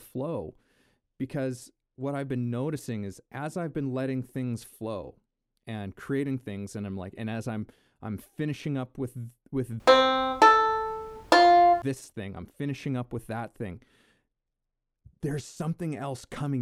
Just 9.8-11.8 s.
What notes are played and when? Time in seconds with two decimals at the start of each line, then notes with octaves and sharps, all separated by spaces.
9.87 C4
10.42 A4
11.32 F4